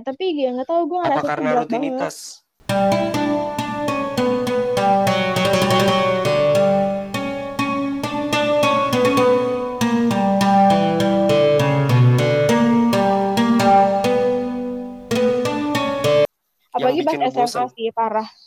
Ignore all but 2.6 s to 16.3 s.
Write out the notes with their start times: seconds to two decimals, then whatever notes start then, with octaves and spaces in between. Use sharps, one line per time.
2.69 G3
2.92 E4
3.14 D4
3.59 D4
3.88 C#4
4.17 B3
4.47 B3
4.77 G3
5.07 F#3
5.36 F#3
5.45 G3
5.53 F#3
5.62 G3
5.70 F#3
5.80 G3
5.88 F#3
6.25 D3
6.55 G3
7.14 C#4
7.59 C#4
8.03 D4
8.33 D4
8.63 C#4
8.93 B3
9.05 C#4
9.17 B3
9.81 A#3
10.11 G3
10.41 G3
10.70 E3
11.00 G3
11.29 D3
11.59 C#3
11.89 B2
12.18 D3
12.49 A#3
12.93 G3
13.37 A#3
13.60 G3
14.04 B3
15.11 A#3
15.15 B3
15.45 D4
15.75 C#4
16.04 D3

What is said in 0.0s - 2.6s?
Tapi ya nggak tahu gue Apa ngerasa karena berat banget. rutinitas?